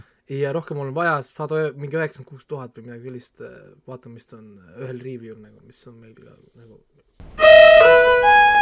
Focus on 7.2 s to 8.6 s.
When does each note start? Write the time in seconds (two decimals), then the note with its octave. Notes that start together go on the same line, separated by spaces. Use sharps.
7.40 D#5 E5
7.84 B4
8.24 G#5